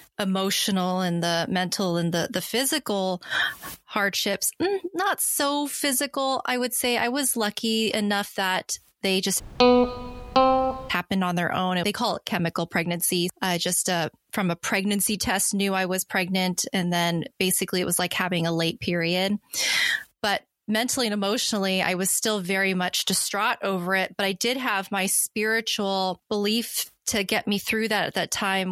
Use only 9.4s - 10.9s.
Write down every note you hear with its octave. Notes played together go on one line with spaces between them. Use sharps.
B3
C4